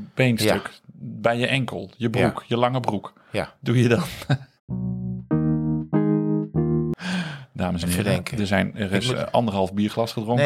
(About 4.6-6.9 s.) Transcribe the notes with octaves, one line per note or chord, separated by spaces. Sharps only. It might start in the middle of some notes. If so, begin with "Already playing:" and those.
C#2 B2 F#3
D#2 D#3 A#3 D#4
D#3 G#3 D#4 G#4
D#2 D#3 A#3 F4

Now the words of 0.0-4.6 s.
beenstuk. Bij je enkel, je broek, Ja. je lange broek. Ja. Doe je dan?